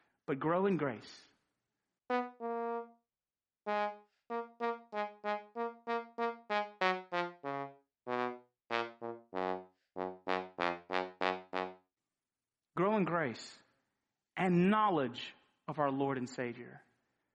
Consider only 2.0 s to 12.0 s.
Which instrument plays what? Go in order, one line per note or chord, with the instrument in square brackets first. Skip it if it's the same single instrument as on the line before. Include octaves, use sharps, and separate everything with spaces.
[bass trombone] B3
A#3
G#3
A#3
A#3
G#3
G#3
A#3
A#3
A#3
G#3
F#3
F3
C#3
B2
A#2
A#2
F#2
F#2
F#2
F2
F#2
F#2
F#2